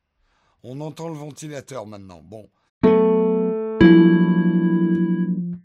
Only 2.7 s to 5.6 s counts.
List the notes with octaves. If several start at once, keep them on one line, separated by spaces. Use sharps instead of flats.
F#3 A3 B3
F3 F#3 A#3 D4 E4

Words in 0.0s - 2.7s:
On entend le ventilateur maintenant. Bon,